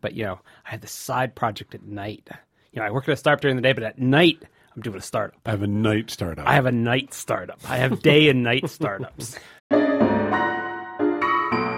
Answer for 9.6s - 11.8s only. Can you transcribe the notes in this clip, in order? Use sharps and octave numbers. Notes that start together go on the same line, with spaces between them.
C#4 D4 G#4 D5 D#5
D2 G#2 C4 D5 A#5
F#5 A#5 C6 F#6 A#6
D4 F4 G#4
B5 C#6 D#6 E6 A#6 C#7
B1 B2 A4 C6 D7